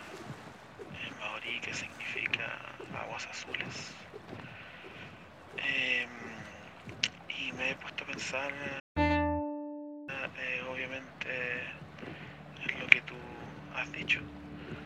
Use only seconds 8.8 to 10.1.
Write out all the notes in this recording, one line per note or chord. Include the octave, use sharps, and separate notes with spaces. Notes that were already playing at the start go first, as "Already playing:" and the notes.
E2 D4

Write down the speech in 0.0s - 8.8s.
eh, maorí que significa aguas azules. Em, y me he puesto a pensar,